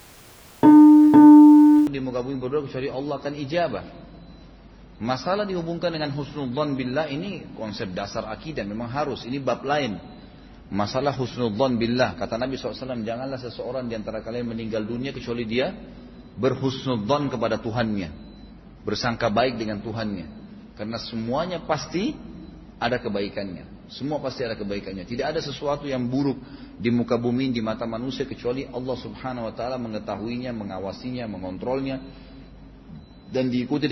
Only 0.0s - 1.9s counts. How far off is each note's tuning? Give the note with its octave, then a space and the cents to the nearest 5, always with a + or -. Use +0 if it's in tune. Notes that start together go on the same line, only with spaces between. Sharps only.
D4 +45
D4 +30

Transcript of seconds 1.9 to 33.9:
di muka bumi berdoa kecuali Allah akan ijabah. Masalah dihubungkan dengan husnudzon billah ini konsep dasar akidah memang harus. Ini bab lain. Masalah husnudzon billah kata Nabi SAW janganlah seseorang di antara kalian meninggal dunia kecuali dia berhusnudzon kepada Tuhannya bersangka baik dengan Tuhannya. Karena semuanya pasti ada kebaikannya. Semua pasti ada kebaikannya. Tidak ada sesuatu yang buruk di muka bumi di mata manusia kecuali Allah Subhanahu wa taala mengetahuinya, mengawasinya, mengontrolnya dan diikuti